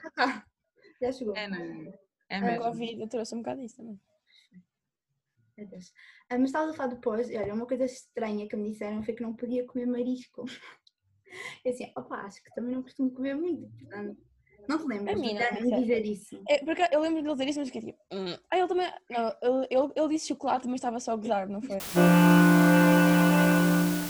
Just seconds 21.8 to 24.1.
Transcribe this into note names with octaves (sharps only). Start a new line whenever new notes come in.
C3 E3 F3 D4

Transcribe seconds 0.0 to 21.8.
está cá. Já chegou. É, não, é O mesmo. Covid, eu trouxe um bocado disso também. Meu Deus. Ah, mas estava a falar depois, e olha, uma coisa estranha que me disseram foi que não podia comer marisco. Eu assim, opa, acho que também não costumo comer muito, portanto, Não te lembras A mim não, de dizer isso? É, porque eu lembro dele dizer isso, mas fiquei tipo. Hum. Ah, ele também. Não, ele, ele, ele disse chocolate, mas estava só a gozar, não Isso foi?